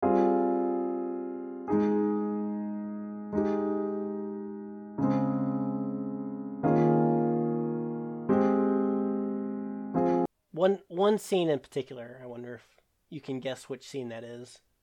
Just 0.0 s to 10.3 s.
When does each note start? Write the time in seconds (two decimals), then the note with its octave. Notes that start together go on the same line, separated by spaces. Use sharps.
0.02 G3 C4 F4 G#4
1.68 G#3 D#4 G#4
3.33 G#3 D#4 G4
4.98 C#3 G#3 C4
6.63 D#3 A#3 C#4 F4 G#4
8.29 G#3 C4 G4
9.94 F3 C4 F4 G#4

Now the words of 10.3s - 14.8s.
one one scene in particular i wonder if you can guess which scene that is